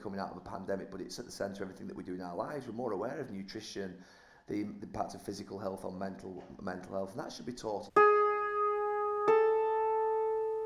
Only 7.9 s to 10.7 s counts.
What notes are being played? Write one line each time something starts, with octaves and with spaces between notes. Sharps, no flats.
G#4
A4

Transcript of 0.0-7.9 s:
coming out of a pandemic, but it's at the centre of everything that we do in our lives. We're more aware of nutrition, the, the impact of physical health on mental mental health, and that should be taught